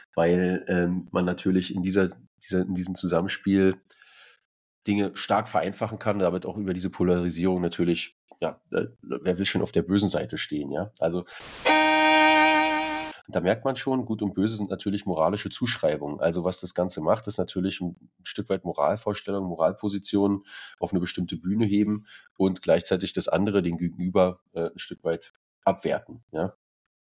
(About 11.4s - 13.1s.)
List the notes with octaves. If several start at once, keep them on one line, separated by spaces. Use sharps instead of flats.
D#4 G5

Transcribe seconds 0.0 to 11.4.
Weil ähm, man natürlich in dieser, dieser, in diesem Zusammenspiel Dinge stark vereinfachen kann, damit auch über diese Polarisierung natürlich, ja, äh, wer will schon auf der bösen Seite stehen, ja? Also